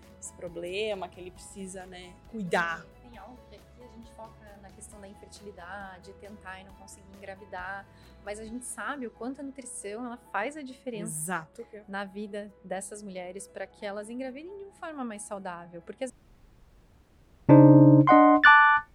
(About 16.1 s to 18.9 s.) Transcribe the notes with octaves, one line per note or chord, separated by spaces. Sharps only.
C#3 D4 D#4 C5
D4 D#5 F#5 C6
A5 D6 F#6 A6